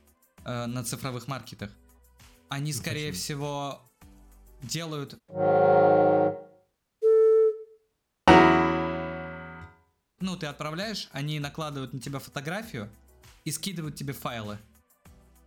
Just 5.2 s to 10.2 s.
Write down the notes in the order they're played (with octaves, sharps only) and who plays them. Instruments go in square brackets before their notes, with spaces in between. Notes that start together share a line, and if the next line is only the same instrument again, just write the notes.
[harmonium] G#2 D#3 F#3
[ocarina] A4
[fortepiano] E2 F#3 C#4 E4 F#5 A#5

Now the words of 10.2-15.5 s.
Ну, ты отправляешь, они накладывают на тебя фотографию и скидывают тебе файлы.